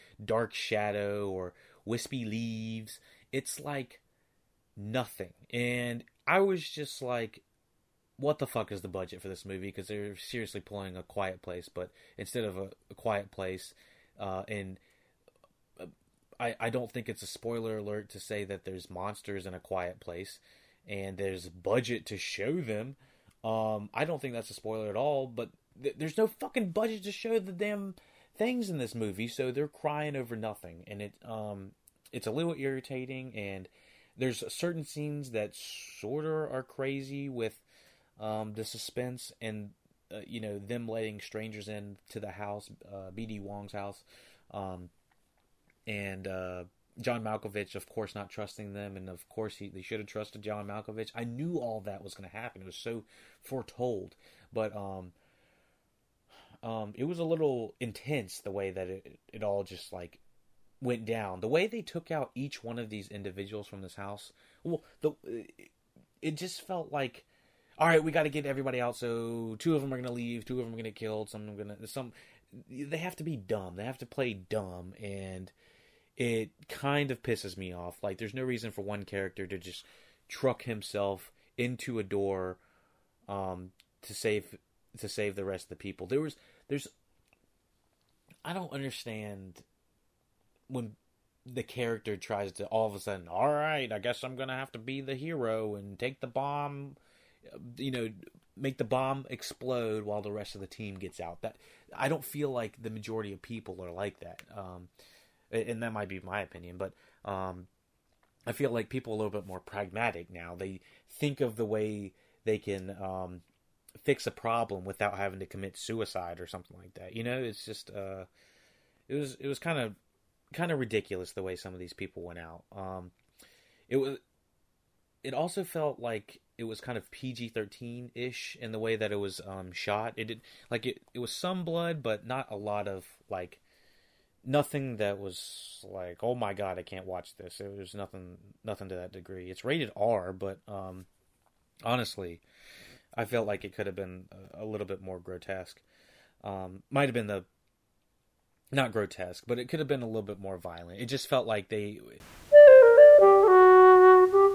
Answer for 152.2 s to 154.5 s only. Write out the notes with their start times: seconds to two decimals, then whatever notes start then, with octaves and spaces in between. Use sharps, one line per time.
152.52 D5
152.67 C5
152.82 A#4
152.97 D5
153.20 G4
153.43 A4
153.47 F#4
154.32 G4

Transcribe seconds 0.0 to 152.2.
dark shadow or wispy leaves. It's like nothing. And I was just like, what the fuck is the budget for this movie? Because they're seriously pulling a quiet place, but instead of a, a quiet place, uh, and uh, I, I don't think it's a spoiler alert to say that there's monsters in a quiet place and there's budget to show them. Um, I don't think that's a spoiler at all, but th- there's no fucking budget to show the damn things in this movie, so they're crying over nothing, and it um, it's a little irritating. And there's certain scenes that sort of are crazy with um, the suspense and uh, you know them letting strangers in to the house, uh, BD Wong's house, um, and uh, John Malkovich, of course, not trusting them, and of course he they should have trusted John Malkovich. I knew all that was going to happen; it was so foretold. But um, um, it was a little intense the way that it it all just like went down. The way they took out each one of these individuals from this house. Well, the it just felt like all right, we got to get everybody out. So two of them are gonna leave, two of them are gonna get killed. Some are gonna some. They have to be dumb. They have to play dumb, and it kind of pisses me off. Like, there's no reason for one character to just truck himself into a door, um, to save to save the rest of the people. There was there's. I don't understand when the character tries to all of a sudden, all right, I guess I'm gonna have to be the hero and take the bomb you know, make the bomb explode while the rest of the team gets out. That I don't feel like the majority of people are like that. Um, and that might be my opinion, but um, I feel like people are a little bit more pragmatic now. They think of the way they can um, fix a problem without having to commit suicide or something like that. You know, it's just uh, it was it was kind of kind of ridiculous the way some of these people went out. Um, it was it also felt like it was kind of PG thirteen ish in the way that it was um, shot. It did like it. It was some blood, but not a lot of like nothing that was like oh my god I can't watch this. It was nothing nothing to that degree. It's rated R, but um, honestly, I felt like it could have been a, little bit more grotesque. Um, might have been the not grotesque, but it could have been a little bit more violent. It just felt like they